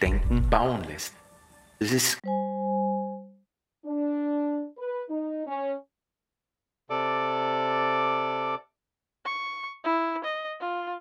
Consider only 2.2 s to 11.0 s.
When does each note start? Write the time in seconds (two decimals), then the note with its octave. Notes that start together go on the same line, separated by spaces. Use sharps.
2.24 G3 C5 G#5
3.85 D4
4.78 B4
5.09 D#4
5.47 C#4
6.90 C3 A4 D5 D6
9.25 C#6
9.84 E4
10.24 D#5
10.60 F4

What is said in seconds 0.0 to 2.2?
Denken bauen lässt. Es ist